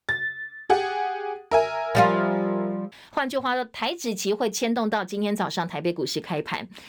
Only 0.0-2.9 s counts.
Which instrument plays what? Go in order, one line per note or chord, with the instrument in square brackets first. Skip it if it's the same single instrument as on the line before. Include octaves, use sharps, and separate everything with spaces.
[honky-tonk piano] A6
G4 G#4 F#5
A#4 E5 G#5
[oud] F3 G3 F4